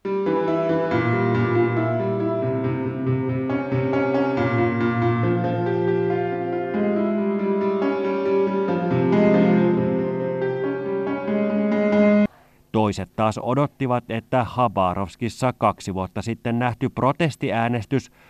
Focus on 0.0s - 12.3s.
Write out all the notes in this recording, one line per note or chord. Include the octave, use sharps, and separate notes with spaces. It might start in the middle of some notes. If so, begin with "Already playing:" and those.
G3
E3
E4
E3
A#2
G3
A#2
A#2
E4
G3
E4
C3
C3
C3
C3
C3
C#4
C3
C#4
C#4
A#2
A#2
A#2
A#2
F3
F3
G4
G4
F4
C4
F4
G#3
E4
G3
G3
G3
C#4
G3
G3
G3
F3
C3
G#3
F3
C4
C3
C4
C4
G4
C#4
G3
C#4
G#3
G#3
G#3
G#3